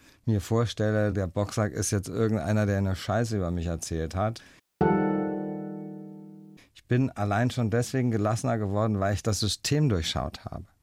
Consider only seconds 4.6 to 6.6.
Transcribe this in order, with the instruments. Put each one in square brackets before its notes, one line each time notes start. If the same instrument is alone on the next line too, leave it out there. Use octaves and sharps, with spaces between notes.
[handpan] D#3 F3 G3 A4 F#5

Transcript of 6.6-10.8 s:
Ich bin allein schon deswegen gelassener geworden, weil ich das System durchschaut habe.